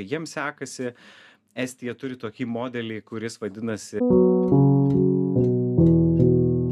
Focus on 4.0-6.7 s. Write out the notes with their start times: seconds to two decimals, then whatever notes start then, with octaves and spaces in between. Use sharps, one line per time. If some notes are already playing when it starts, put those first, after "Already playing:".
Already playing: B3
4.10 F#3
4.52 C#3
4.94 F#3
5.36 B2
5.78 E2
6.19 B2